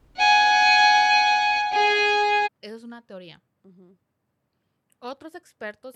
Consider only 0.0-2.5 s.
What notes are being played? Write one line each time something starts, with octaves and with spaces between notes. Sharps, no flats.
F#5 G#5
G#4 G#5